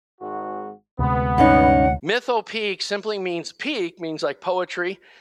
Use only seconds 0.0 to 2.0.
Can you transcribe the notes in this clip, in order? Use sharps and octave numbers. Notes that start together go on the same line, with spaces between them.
G#1 G#2 F#4
D2 C3 G#3 B3
G2 C#4 D#4 F#5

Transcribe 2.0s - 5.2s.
Mythopoeic simply means peak, means like poetry,